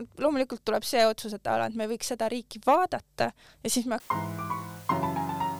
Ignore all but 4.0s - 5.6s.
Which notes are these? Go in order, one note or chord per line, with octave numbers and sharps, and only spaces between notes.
G#2 E3 A#5 C6
D6
B5 C#6
F#2 C#3 E3 A#5 C6
A5 B5
G#5 A#5
A5
A#5